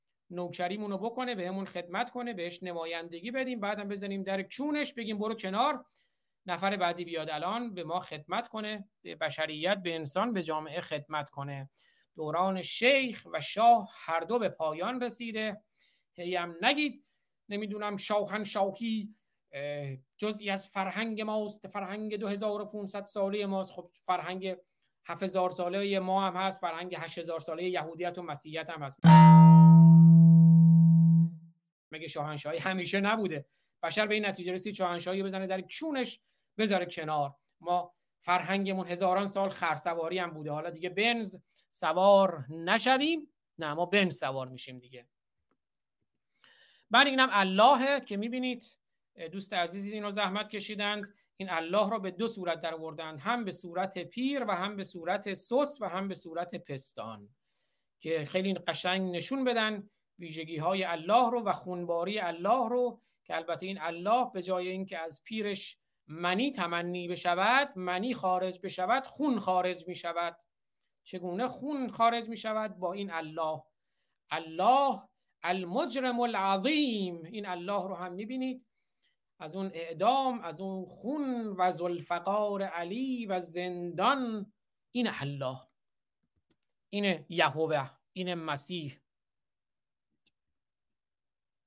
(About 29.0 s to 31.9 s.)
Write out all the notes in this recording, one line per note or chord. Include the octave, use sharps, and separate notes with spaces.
E3 G5 A#5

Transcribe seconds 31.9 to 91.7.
مگه شاهنشاهی همیشه نبوده؟ بشر به این نتیجه رسید شاهنشاهی بزنه در کونش بذاره کنار. ما فرهنگمون هزاران سال خرسواری هم بوده. حالا دیگه بنز سوار نشویم. نه ما بنز سوار میشیم دیگه. بعد اینم اللهه که می‌بینید دوست عزیزی اینو زحمت کشیدند. این الله را به دو صورت در هم به صورت پیر و هم به صورت سس و هم به صورت پستان. که خیلی قشنگ نشون بدن ویژگی های الله رو و خونباری الله رو که البته این الله به جای اینکه از پیرش منی تمنی بشود منی خارج بشود خون خارج می شود چگونه خون خارج می شود با این الله. الله المجرم العظیم. این الله رو هم می بینید از اون اعدام از اون خون و زلفقار علی و زندان. این الله. این یهوه این مسیح.